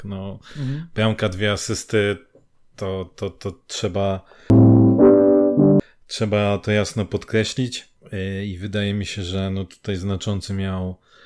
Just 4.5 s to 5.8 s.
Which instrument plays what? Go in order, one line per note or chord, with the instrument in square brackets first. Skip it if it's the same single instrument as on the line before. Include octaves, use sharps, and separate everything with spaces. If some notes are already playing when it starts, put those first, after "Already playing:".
Already playing: [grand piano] A2 G3 C4
B3 D4 G4
D3 G3 D4